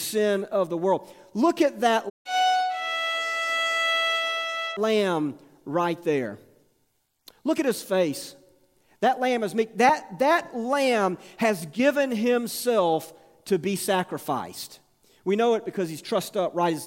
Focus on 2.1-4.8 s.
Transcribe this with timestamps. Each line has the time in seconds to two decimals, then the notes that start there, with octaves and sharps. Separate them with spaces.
2.28 F#5
2.74 E5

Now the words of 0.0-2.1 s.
sin of the world. Look at that